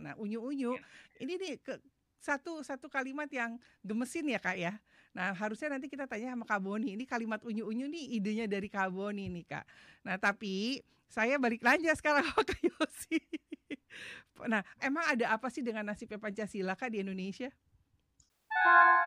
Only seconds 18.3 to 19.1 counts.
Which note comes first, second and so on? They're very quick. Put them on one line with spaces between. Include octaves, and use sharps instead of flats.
A5 F#5 G#5 F4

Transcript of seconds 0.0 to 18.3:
Nah, unyu-unyu ya. ini nih ke satu satu kalimat yang gemesin ya kak ya. Nah harusnya nanti kita tanya sama Kak Boni. Ini kalimat unyu-unyu nih idenya dari Kak Boni nih kak. Nah tapi saya balik lagi sekarang sama Kak Yosi. nah emang ada apa sih dengan nasibnya Pancasila kak di Indonesia?